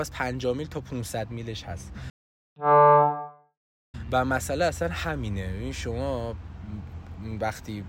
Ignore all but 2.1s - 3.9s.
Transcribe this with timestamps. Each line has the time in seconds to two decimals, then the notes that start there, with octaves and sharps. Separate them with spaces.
2.59 D3